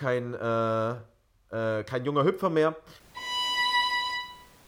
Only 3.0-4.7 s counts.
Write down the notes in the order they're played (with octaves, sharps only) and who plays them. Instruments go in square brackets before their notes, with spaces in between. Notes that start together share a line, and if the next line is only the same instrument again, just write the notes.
[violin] B5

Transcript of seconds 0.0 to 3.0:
kein, kein junger Hüpfer mehr.